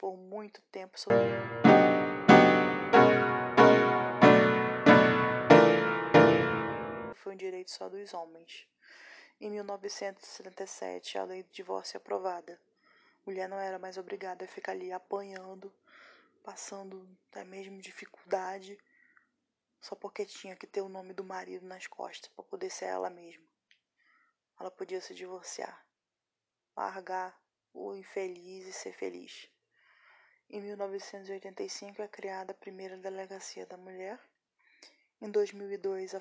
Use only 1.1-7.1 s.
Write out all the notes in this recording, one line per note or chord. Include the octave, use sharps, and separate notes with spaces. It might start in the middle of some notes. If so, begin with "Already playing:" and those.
Already playing: A#2 G3 A#3
D3 F#3 B3 D#4 G4
D3 F#3 B3 D#4 G4
B2 G#3 C#4 F#4 A#4
B2 G#3 C#4 F#4 A#4
B2 F#3 A3 D4
B2 F#3 A3 D4
E3 A3 D4 F4 A#4
E3 A3 D4 F4 A#4